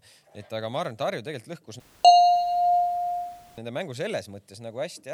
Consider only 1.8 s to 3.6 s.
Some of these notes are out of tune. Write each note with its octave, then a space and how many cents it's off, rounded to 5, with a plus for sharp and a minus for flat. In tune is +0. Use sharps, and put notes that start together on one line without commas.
F5 +20